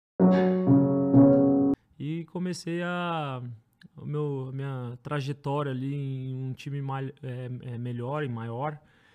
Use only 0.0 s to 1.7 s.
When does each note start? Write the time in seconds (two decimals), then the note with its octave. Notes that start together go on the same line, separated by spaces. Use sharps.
0.20 F#3
0.67 C#3
1.13 C#3 B3 C#4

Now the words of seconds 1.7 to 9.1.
E comecei a. O meu, minha trajetória ali em um time mai- é, é, melhor e maior,